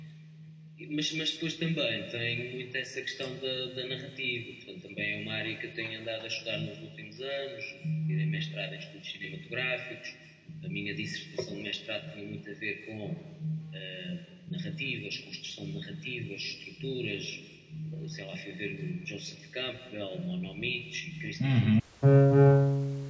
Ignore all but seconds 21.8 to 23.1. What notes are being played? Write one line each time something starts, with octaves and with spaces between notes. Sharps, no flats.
C#3
C#3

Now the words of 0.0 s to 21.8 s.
Mas, mas depois também tem muito essa questão da, da, narrativa, portanto, também é uma área que eu tenho andado a estudar nos últimos anos, tirei mestrado em estudos cinematográficos a minha dissertação de mestrado tinha muito a ver com uh, narrativas, construção de narrativas, estruturas, sei lá, fui ver Joseph Campbell, Monomich, Christopher uhum.